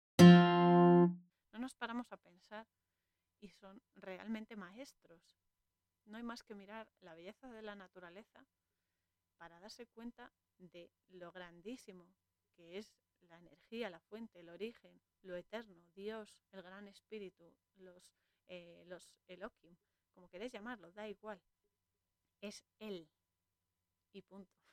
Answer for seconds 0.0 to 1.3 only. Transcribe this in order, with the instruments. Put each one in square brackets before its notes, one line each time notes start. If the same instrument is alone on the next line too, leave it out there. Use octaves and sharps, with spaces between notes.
[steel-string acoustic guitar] F3 C4 F4